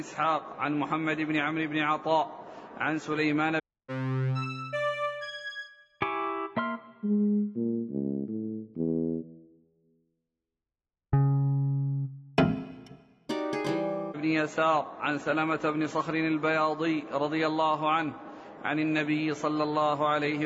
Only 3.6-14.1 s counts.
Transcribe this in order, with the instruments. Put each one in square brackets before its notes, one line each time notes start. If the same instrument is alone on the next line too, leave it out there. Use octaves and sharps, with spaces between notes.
[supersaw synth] C3
E6
D5
G#6
[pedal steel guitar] E4 G4 G#5 C#6 D6
A#3 E5 C6 F6
[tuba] G#3
A#2
C#2
A2
E2
[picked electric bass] C#3
[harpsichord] A#1 G#2 C3 E5 F5
[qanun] D#4 F#4 G4 D5
G#4
E3 G3 C5